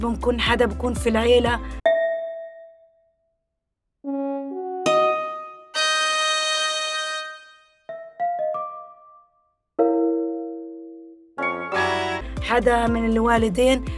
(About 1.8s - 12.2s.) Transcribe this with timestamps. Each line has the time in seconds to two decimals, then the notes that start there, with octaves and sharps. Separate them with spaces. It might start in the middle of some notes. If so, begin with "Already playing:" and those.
1.86 E5
4.05 C#4
4.52 F#4
4.86 D#5
5.75 D#5 G6
7.89 E5
8.20 F5
8.39 D#5
8.54 D6
9.79 E4 A#4 C#5 F5
11.38 F2 C#4 C#6
11.72 F#2 G3 E4 F#4 G#5 A#5 D6 E6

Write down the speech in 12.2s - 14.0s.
حدا من الوالدين